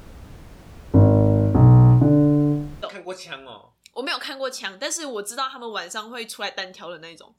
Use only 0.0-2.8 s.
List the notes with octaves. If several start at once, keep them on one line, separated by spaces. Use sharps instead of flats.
G#1
B1
D3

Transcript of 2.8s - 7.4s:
你有看过枪哦？我没有看过枪，但是我知道他们晚上会出来单挑的那一种。